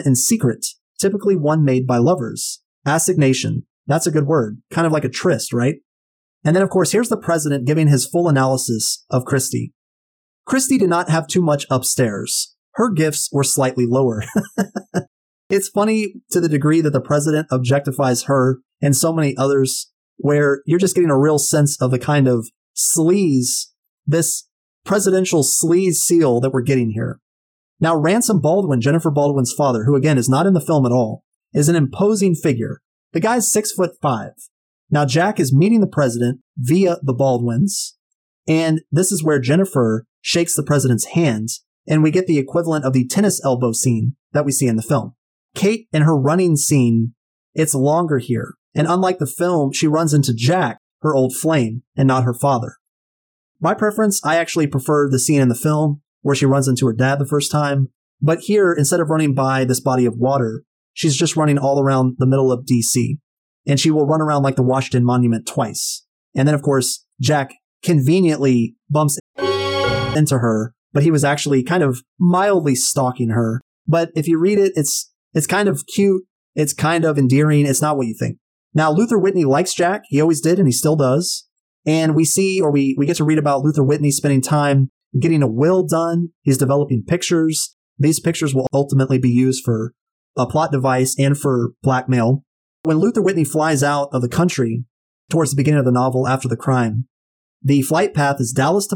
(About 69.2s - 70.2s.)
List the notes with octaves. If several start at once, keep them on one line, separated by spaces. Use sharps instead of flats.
G2 C#4 G4 C#5 C#6
A1 C3 B4